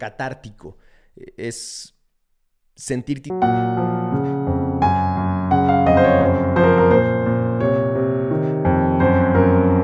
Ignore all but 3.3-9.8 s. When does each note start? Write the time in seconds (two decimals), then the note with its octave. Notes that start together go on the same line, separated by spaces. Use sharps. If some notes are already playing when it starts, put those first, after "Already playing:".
Already playing: F#3
3.42 A#2 F#5
3.77 F3
4.12 C#3
4.47 F2
4.82 F#2 G#5
5.17 F#2
5.51 C#3 F#5
5.68 F5
5.86 F2 D#5
5.97 C5
6.04 C#5
6.21 F#2 C5
6.56 F3 C5
6.63 A#4
6.78 A#4
6.91 A#2 C5
7.26 A#2
7.60 C3 C#5
7.95 C3
8.31 D#3
8.65 F2
9.00 F#2 C5
9.35 F#2 A#4